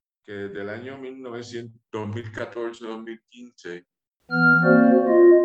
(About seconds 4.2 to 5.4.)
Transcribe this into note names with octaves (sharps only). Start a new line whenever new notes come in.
E3 B3 F6
A#3 C4 F#4 C5 D5
F4 D#5